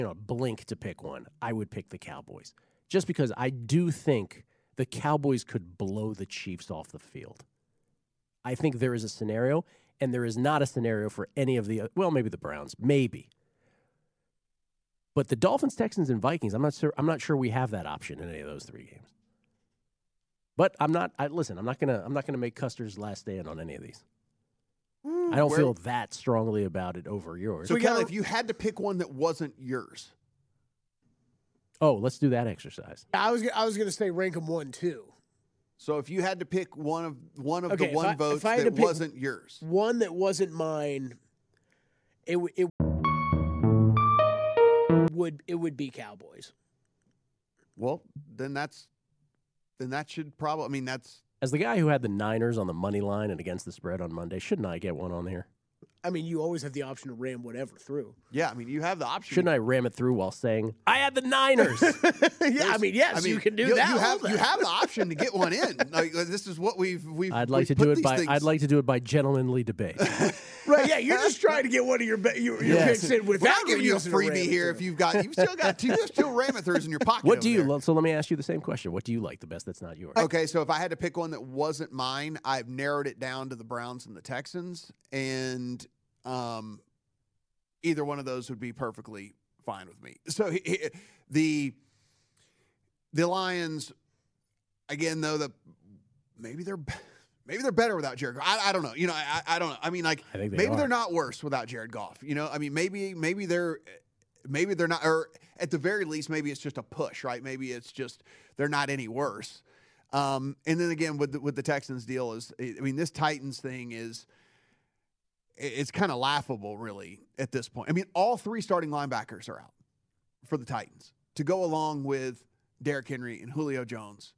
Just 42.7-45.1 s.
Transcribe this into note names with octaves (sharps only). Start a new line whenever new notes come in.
D#2
C#6
D#2
A2
D6
D#5
A#4
E3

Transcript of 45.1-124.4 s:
would it would be Cowboys. well, then that's then that should probably. I mean, that's As the guy who had the Niners on the money line and against the spread on Monday, shouldn't I get one on here? I mean, you always have the option to ram whatever through. yeah. I mean, you have the option. Shouldn't I ram it through while saying I had the Niners? yeah, I mean, yes, I mean, you can do you, that. You have all you have the option to get one in. Like, this is what we've we've. I'd like we've to do it by things- I'd like to do it by gentlemanly debate. right. Yeah, you're just trying to get one of your be- your, your Yes. picks in We're without not giving you a freebie here. through. If you've got, you've still got two, there's still Ramathers in your pocket. what over do you there. so let me ask you the same question. What do you like the best that's not yours? Okay, so if I had to pick one that wasn't mine, I've narrowed it down to the Browns and the Texans, and um, either one of those would be perfectly fine with me. So he- he- the the Lions, again, though the maybe they're maybe they're better without Jared. Goff. I, I don't know. You know, I, I don't know. I mean, like I they maybe are. they're not worse without Jared Goff. You know, I mean, maybe maybe they're maybe they're not, or at the very least, maybe it's just a push, right? Maybe it's just they're not any worse. Um, and then again, with the, with the Texans deal is, I mean, this Titans thing is, it's kind of laughable, really, at this point. I mean, all three starting linebackers are out for the Titans to go along with Derrick Henry and Julio Jones.